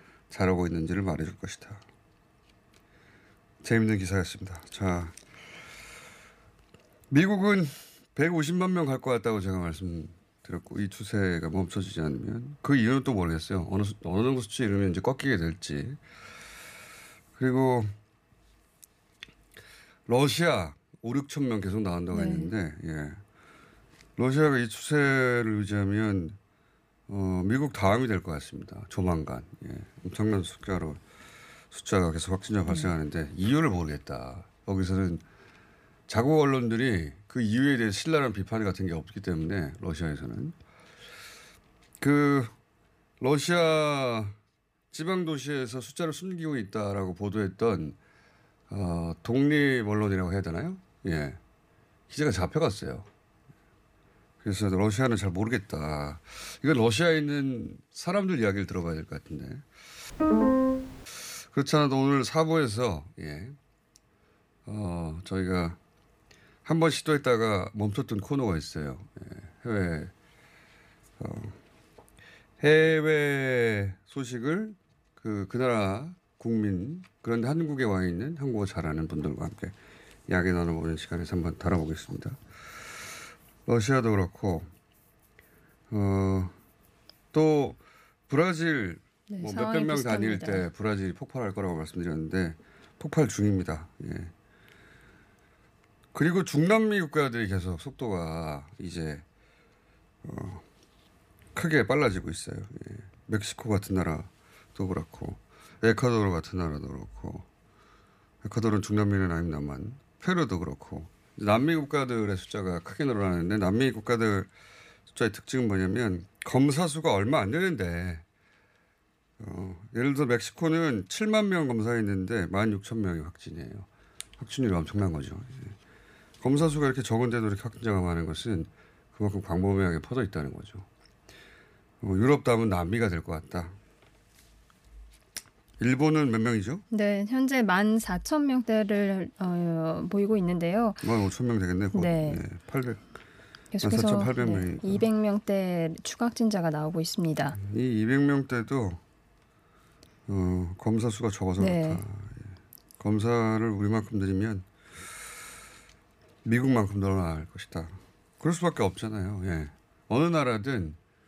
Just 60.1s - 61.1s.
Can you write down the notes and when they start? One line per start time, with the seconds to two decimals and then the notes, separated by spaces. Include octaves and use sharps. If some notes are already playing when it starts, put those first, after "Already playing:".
60.20 D#4
60.30 A3
60.41 C4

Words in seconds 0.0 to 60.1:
잘하고 있는지를 말해줄 것이다. 재밌는 기사였습니다. 자, 미국은 150만 명갈것 같다고 제가 말씀드렸고 이 추세가 멈춰지지 않으면 그 이유는 또 모르겠어요. 어느 수- 어느 정도 수치 이르면 이제 꺾이게 될지. 그리고 러시아 5, 6천 명 계속 나온다고 네. 했는데 예. 러시아가 이 추세를 유지하면 어, 미국 다음이 될것 같습니다. 조만간 예. 엄청난 숫자로 숫자가 계속 확진자 발생하는데 이유를 모르겠다. 여기서는 자국 언론들이 그 이유에 대해 신랄한 비판 같은 게 없기 때문에 러시아에서는 그 러시아 지방 도시에서 숫자를 숨기고 있다라고 보도했던 어, 독립 언론이라고 해야 되나요? 예. 기자가 잡혀갔어요. 그래서 러시아는 잘 모르겠다. 이건 러시아에 있는 사람들 이야기를 들어봐야 될것 같은데.